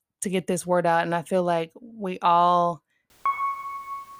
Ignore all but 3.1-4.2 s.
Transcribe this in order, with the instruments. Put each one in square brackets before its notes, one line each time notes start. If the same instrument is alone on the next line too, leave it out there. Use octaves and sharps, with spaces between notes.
[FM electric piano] C#6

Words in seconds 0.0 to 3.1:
to get this word out and I feel like we all